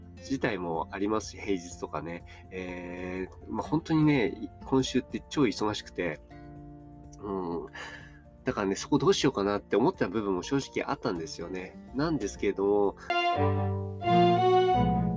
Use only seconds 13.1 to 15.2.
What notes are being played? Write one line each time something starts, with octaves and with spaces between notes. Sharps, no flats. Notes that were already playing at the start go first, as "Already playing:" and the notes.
Already playing: F4 F5
G2 D3 G3
A#1 A2 F3 A#3 F4 F5
F#4 F#5
B1 A2 F3 G#3 B3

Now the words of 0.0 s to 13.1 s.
自体もありますし、平日とかね、えー、まあ、本当にね、今週って超忙しくて、だからね、そこどうしようかなって思った部分も正直あったんですよね。なんですけれども、